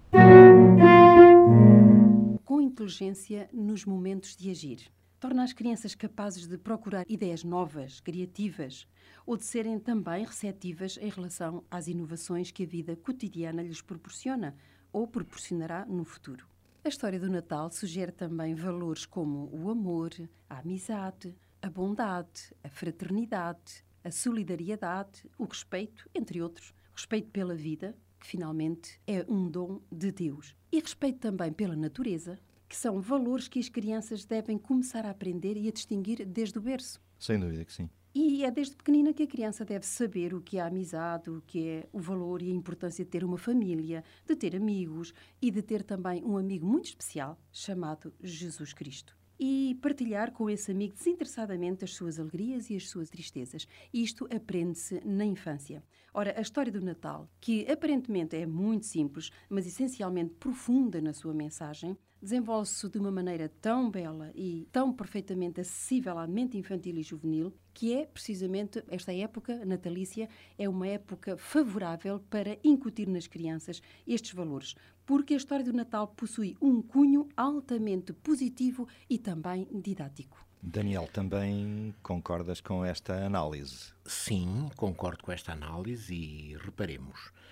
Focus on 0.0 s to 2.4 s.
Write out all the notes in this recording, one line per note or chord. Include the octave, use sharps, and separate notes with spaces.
A#2 F#3 A#3 F#4
F4
A#2 G#3